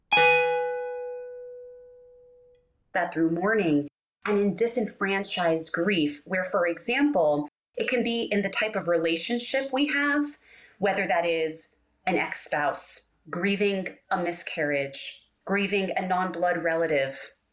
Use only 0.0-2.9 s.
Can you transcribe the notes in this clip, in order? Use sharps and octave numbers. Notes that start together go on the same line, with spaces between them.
B4 G#5